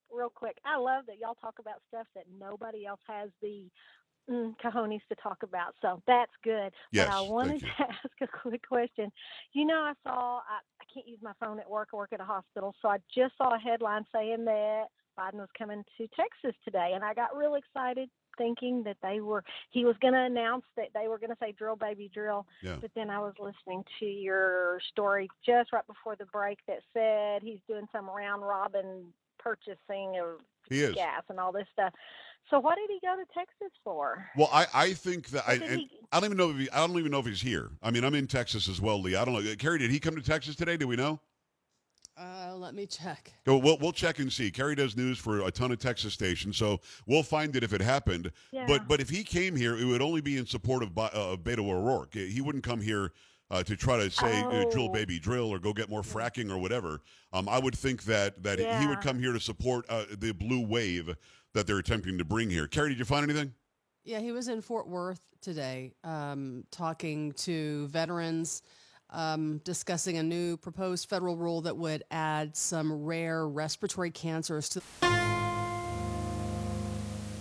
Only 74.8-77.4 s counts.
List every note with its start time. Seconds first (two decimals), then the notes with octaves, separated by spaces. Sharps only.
75.02 G#1 A2 F4
75.83 D#2 G#2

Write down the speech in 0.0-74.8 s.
real quick. I love that y'all talk about stuff that nobody else has the mm, cojones to talk about. So that's good. Yes, but I wanted to ask a quick question. You know, I saw, I, I can't use my phone at work. I work at a hospital. So I just saw a headline saying that Biden was coming to Texas today. And I got real excited thinking that they were he was going to announce that they were going to say drill baby drill yeah. but then i was listening to your story just right before the break that said he's doing some round robin purchasing of gas and all this stuff. So what did he go to Texas for? Well, I, I think that I he, I don't even know if he, I don't even know if he's here. I mean, I'm in Texas as well, Lee. I don't know. Carrie, did he come to Texas today? Do we know? Uh, let me check. Go. We'll, we'll check and see. Carrie does news for a ton of Texas stations, so we'll find it if it happened. Yeah. But but if he came here, it would only be in support of uh, Beto O'Rourke. He wouldn't come here uh, to try to say oh. uh, drill baby drill or go get more fracking or whatever. Um, I would think that that yeah. he would come here to support uh, the blue wave that they're attempting to bring here. Carrie, did you find anything? Yeah, he was in Fort Worth today, um, talking to veterans. Um, discussing a new proposed federal rule that would add some rare respiratory cancers to